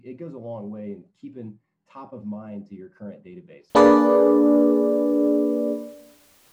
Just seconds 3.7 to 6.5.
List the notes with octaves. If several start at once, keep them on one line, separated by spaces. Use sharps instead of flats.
A#3 D4 G#4 B4 D5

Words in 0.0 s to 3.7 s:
It goes a long way in keeping top of mind to your current database.